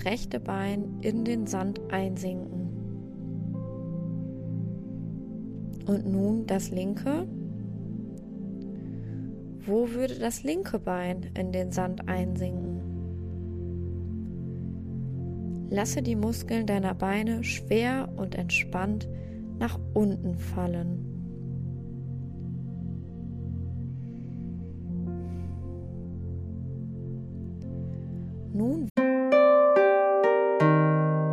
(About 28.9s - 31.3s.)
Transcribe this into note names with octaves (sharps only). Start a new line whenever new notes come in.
C4
D5
G4
A#4
D#3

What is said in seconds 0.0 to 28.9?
rechte Bein in den Sand einsinken? Und nun das linke. Wo würde das linke Bein in den Sand einsinken? Lasse die Muskeln deiner Beine schwer und entspannt nach unten fallen. Nun